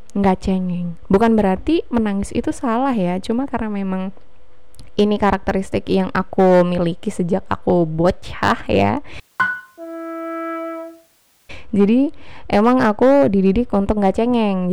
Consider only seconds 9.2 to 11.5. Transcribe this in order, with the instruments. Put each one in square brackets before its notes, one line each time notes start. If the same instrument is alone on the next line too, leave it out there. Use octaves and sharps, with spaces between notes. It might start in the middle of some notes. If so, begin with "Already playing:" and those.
[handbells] C6 F#6
[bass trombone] E4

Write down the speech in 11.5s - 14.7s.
Jadi emang aku dididik untuk nggak cengeng.